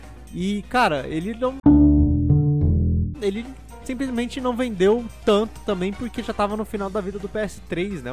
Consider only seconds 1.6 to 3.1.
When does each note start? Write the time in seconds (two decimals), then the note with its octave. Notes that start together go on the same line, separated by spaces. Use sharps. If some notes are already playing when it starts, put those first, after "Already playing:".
1.66 D2 D4
1.98 E1
2.30 D3
2.61 E1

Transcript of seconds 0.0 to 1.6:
E, cara, ele não.